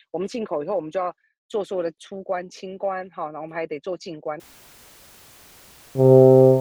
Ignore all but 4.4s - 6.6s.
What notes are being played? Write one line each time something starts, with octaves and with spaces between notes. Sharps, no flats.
C3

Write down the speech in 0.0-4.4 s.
我们进口以后，我们就要做所有的出关、清关，哈，然后我们还得做进关。